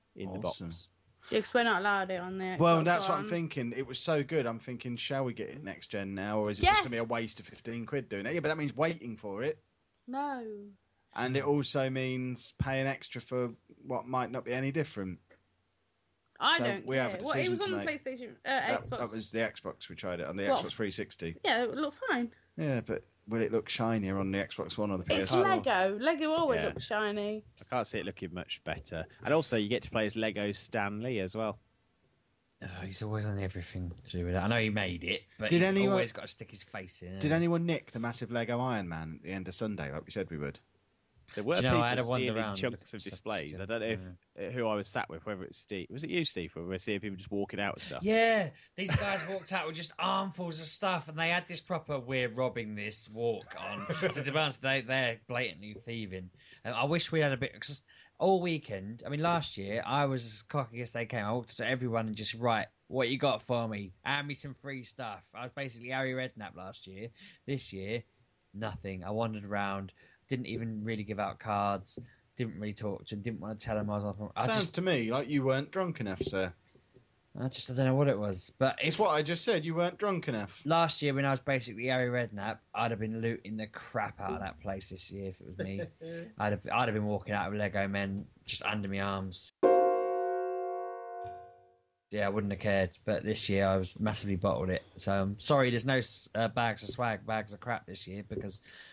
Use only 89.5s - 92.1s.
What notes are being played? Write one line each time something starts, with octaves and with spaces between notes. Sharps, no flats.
F#4 A#4 C5 F5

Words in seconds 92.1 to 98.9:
Yeah, I wouldn't have cared. But this year I was massively bottled it. So I'm sorry, there's no uh, bags of swag, bags of crap this year because